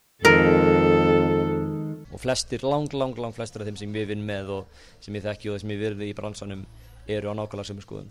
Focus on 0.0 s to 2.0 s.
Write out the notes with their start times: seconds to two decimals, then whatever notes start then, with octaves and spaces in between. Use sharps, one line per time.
0.25 F2 D#3 G#3 A4 A#4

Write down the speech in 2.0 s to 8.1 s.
og flestir, lang, lang, lang flestir af þeim sem ég vinn með og sem ég þekki og sem ég virði í bransanum eru á nákvæmlega sömu skoðun.